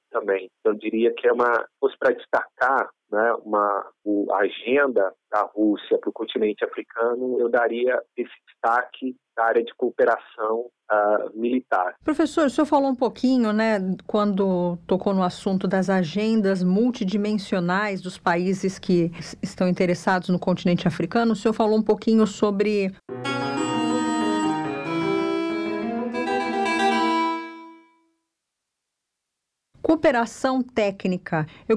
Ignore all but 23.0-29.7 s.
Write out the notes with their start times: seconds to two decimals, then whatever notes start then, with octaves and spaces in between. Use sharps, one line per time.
23.09 B2
23.25 B2 C#4
23.41 C#3
23.57 B2 D#4
23.73 A#3
23.90 B3
24.05 A#3
24.21 G#3
24.43 D#3
24.64 C#3
24.85 E3 E4
25.01 G3
25.17 G3
25.50 G#3
25.66 G#3
25.82 A#3
25.99 B3
26.13 B3 E4
26.26 B3 G4
26.40 E4
26.46 A#3
26.53 G4
26.62 A#3 E4
26.78 A#3 G4
26.91 A#3 E4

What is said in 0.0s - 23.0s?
também. Então, eu diria que é uma, fosse para destacar né, uma, o, a agenda da Rússia para o continente africano, eu daria esse destaque da área de cooperação uh, militar. Professor, o senhor falou um pouquinho, né, quando tocou no assunto das agendas multidimensionais dos países que estão interessados no continente africano, o senhor falou um pouquinho sobre